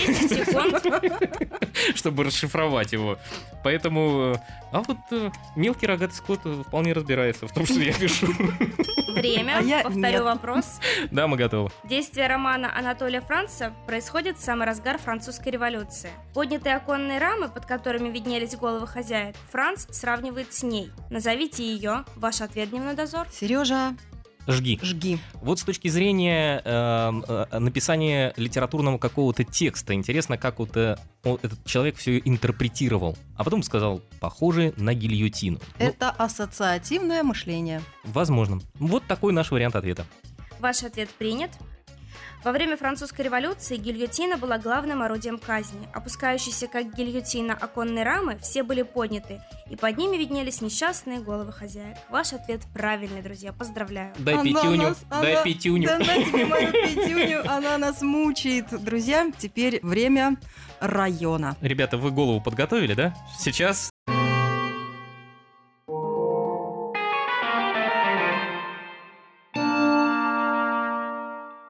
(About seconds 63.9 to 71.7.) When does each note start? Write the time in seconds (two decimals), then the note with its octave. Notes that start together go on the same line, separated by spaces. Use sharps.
64.08 B2 A3 C4 G4 C#6
65.88 D#3
66.03 G#3
66.16 F3
66.30 A4
66.45 F3
66.95 G#4
67.13 C#5
67.28 B4
67.43 A#3
67.58 G4
67.75 A3
67.88 A#4
68.04 G3
68.17 F3
68.32 C5
69.56 A#3 D4 A5